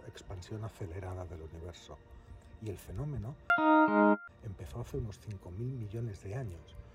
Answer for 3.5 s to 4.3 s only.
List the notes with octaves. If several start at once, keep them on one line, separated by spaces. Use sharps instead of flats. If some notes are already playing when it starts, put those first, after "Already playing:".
Already playing: F5
D#4
G#3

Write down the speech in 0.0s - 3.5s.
expansión acelerada del universo. Y el fenómeno